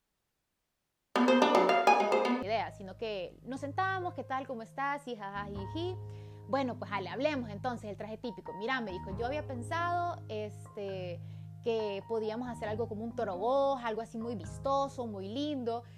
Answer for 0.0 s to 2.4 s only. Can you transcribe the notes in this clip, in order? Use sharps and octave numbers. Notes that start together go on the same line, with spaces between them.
B3
C5
D4
F#3
F5
G#5
G#3
C5
B3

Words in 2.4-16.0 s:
idea, sino que nos sentamos, ¿qué tal? ¿Cómo estás? Y jajaja, Bueno, pues hablemos entonces el traje típico. Mira, me dijo, yo había pensado, este que podíamos hacer algo como un toroboz, algo así muy vistoso, muy lindo.